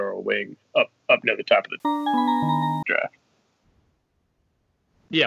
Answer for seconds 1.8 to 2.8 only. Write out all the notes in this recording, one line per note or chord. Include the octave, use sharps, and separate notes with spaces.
D4 A#5
G#5
B3 B5
A#5
D#3
A#5
A#5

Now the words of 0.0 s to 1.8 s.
or a wing up up near the top of the